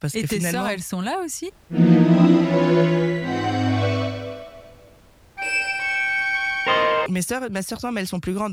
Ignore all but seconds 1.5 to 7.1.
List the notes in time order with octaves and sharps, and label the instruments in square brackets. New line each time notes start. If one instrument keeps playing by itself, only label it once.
[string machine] E3 F3 A#3 B3 D#4
F3 C4 D4 E4 E5 D#6
E3 F4 B4 C#5
B6
G#2 C4 F#5 G6
B4 D5 E5 C#6
[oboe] G5 [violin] D7 E7
[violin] C#6
[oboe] F4 [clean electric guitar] A#4 C5 D#5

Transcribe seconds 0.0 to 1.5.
Parce et que tes finalement, sœurs, elles sont là aussi?